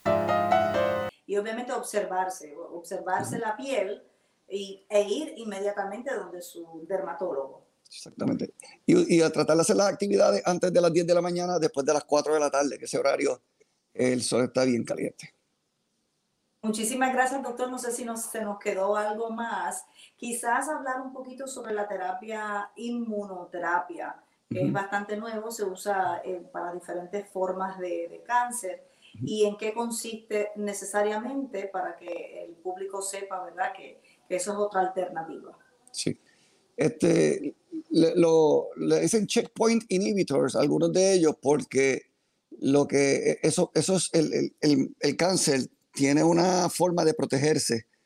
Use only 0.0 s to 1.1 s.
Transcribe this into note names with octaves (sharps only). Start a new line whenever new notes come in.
G#2 F3 G#3 D5 E5
D#5 F5
E5 F#5
C5 D5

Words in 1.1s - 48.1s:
y obviamente observarse, observarse la piel y, e ir inmediatamente donde su dermatólogo. Exactamente. Y, y, a tratar de hacer las actividades antes de las 10 de la mañana, después de las 4 de la tarde, que ese horario el sol está bien caliente. Muchísimas gracias, doctor. No sé si nos, se nos quedó algo más. Quizás hablar un poquito sobre la terapia inmunoterapia, que es bastante nuevo, se usa eh, para diferentes formas de, de cáncer. ¿Y en qué consiste necesariamente para que el público sepa, verdad, que, que eso es otra alternativa? Sí. Este, le, lo, le dicen checkpoint inhibitors, algunos de ellos, porque lo que eso, eso es el, el, el, cáncer tiene una forma de protegerse